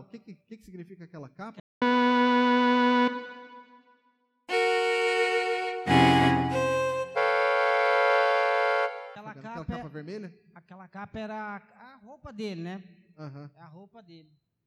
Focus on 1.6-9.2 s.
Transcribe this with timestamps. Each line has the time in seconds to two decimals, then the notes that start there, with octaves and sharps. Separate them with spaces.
1.82 B3
4.49 F#4 A#4
5.86 F2 C3 C#4 E4 G#4 F#5
6.49 C5
7.16 A4 B4 C#5 F5 G5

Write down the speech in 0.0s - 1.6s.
O que, que, que significa aquela capa?